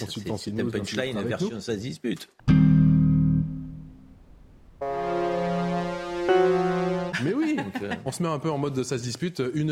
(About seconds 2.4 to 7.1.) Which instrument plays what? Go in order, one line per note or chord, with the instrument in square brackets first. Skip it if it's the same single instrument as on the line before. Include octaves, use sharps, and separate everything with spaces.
[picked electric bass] D#1 D#3 G3 C4
[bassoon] C#3 [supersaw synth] F3
[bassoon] F#3 [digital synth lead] F#4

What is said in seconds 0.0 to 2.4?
Consultant C'est CNews, un punchline version ça se dispute.